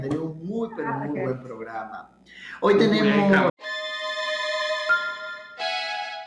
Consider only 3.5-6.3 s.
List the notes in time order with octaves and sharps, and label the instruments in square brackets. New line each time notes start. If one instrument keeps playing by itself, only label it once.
[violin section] D#5 C6 A6
[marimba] F6
[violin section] E5 F#5 G#5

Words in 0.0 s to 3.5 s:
tenido un muy, pero muy buen programa. Hoy tenemos.